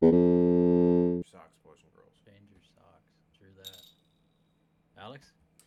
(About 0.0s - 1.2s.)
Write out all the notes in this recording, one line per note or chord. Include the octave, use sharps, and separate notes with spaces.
E2
F2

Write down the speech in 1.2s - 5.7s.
socks, boys and girls. Change your socks. True that. Alex?